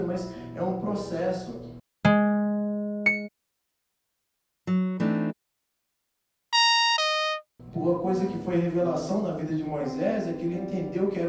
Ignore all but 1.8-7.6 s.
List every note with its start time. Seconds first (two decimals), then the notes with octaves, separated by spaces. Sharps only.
2.05 G#3
3.06 C#7
4.67 F#3
5.00 E3 A3 C4 D4 D#4
6.53 A#5
6.98 D#5